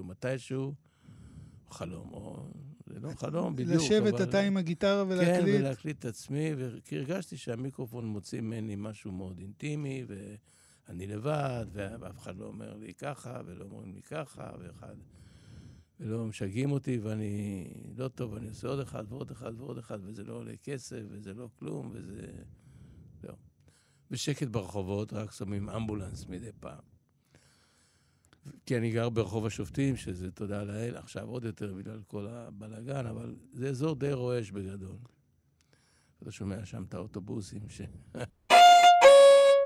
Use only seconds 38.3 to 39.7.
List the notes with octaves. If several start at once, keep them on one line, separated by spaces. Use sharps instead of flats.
F5
C#5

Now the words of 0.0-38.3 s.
מתישהו... חלום, או... זה לא חלום בדיוק, לשבת אבל... אתה עם הגיטרה ולהקליט? כן, ולהקליט את עצמי, כי הרגשתי שהמיקרופון מוציא ממני משהו מאוד אינטימי, ואני לבד, ואף אחד לא אומר לי ככה, ולא אומרים לי ככה, ואחד... ולא משגעים אותי, ואני לא טוב, אני עושה עוד אחד ועוד אחד ועוד אחד, וזה לא עולה כסף, וזה לא כלום, וזה... לא. ושקט ברחובות, רק שמים אמבולנס מדי פעם. כי אני גר ברחוב השופטים, שזה תודה לאל, עכשיו עוד יותר בגלל כל הבלאגן, אבל זה אזור די רועש בגדול. אתה שומע שם את האוטובוסים, ש...